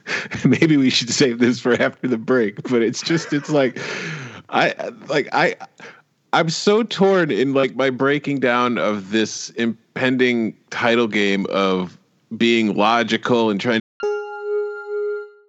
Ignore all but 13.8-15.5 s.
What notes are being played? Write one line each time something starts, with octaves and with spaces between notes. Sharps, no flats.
G#4 F6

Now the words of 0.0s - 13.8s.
maybe we should save this for after the break but it's just it's like i like i i'm so torn in like my breaking down of this impending title game of being logical and trying